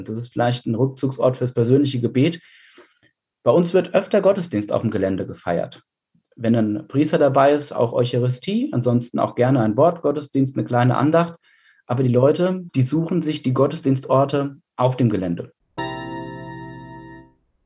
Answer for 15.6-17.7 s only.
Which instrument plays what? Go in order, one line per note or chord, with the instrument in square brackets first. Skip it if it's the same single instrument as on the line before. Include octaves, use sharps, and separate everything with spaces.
[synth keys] A#1 C3 E4 A#5 A6 A#6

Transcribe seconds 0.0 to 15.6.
Das ist vielleicht ein Rückzugsort fürs persönliche Gebet. Bei uns wird öfter Gottesdienst auf dem Gelände gefeiert. Wenn ein Priester dabei ist, auch Eucharistie, ansonsten auch gerne ein Wortgottesdienst, eine kleine Andacht. Aber die Leute, die suchen sich die Gottesdienstorte auf dem Gelände.